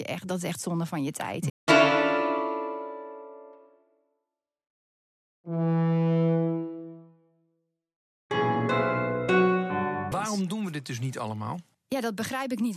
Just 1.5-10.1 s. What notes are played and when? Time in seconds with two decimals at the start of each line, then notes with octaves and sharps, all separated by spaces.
1.68 C#4 D4 E4 F4 A4
5.47 E3
8.31 B1 A#2 E3 C#4 G#4
8.69 B4 C5 E5 F5
9.28 F#3 F#4 C#5
9.70 G2 D3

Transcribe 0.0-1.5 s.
je echt, dat is echt zonde van je tijd is.